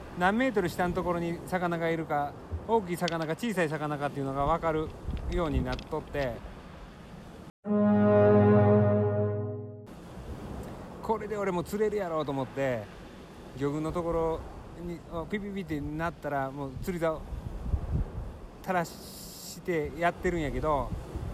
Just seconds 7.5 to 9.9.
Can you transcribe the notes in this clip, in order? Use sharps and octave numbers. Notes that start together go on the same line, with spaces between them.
G#2 B2 G#3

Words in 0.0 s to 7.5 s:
何メートル下のところに魚がいるか大きい魚か小さい魚かっていうのが分かるようになっとって。